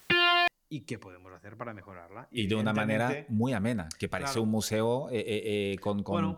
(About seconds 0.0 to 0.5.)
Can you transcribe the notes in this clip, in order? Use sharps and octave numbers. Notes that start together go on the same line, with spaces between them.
F4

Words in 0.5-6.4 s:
y qué podemos hacer para mejorarla. Y, de una manera muy amena, que parece un museo eh, eh, eh, con,